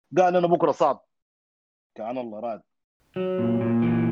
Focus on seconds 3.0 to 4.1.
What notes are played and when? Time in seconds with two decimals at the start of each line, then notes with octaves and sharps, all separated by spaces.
3.16 F#3
3.38 A#2
3.61 A#2
3.82 E3